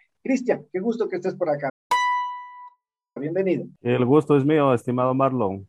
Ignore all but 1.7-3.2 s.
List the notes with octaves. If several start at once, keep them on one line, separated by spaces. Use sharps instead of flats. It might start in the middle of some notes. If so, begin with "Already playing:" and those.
B5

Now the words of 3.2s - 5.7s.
Bienvenido. El gusto es mío, estimado Marlon.